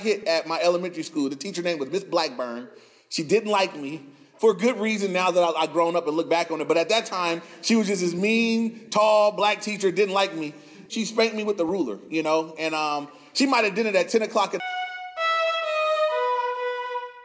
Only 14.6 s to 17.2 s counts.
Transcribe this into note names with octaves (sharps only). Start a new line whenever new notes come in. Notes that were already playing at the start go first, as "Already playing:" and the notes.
Already playing: F#5
E5
D#5
B4
B4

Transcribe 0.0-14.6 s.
hit at my elementary school. The teacher name was Miss Blackburn. She didn't like me for good reason now that I, I've grown up and look back on it. But at that time, she was just this mean, tall, black teacher, didn't like me she spanked me with the ruler, you know, and um, she might have done it at 10 o'clock in